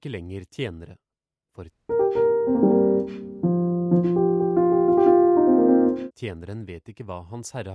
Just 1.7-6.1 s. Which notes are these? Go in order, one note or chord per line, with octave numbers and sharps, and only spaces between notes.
A#4
G4
A#4
C4
A#3
G3
A#3
F3
F3
F4
G4
G4
F4
G4
F4
G4
F4
D#4
C4
A#3
C4
C4